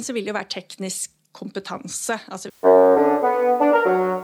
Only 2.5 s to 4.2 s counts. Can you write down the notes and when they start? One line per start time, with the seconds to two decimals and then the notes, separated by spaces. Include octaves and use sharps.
2.63 F#2
2.97 D3
3.23 B3
3.60 D4
3.73 A#4
3.86 F#3